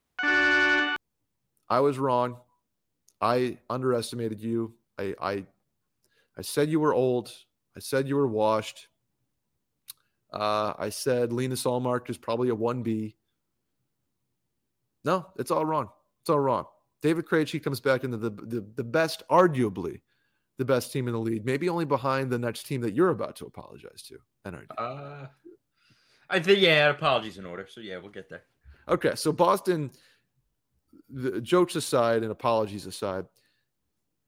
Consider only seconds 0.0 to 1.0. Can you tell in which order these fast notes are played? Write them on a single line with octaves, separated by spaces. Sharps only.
F#5 D4 F#4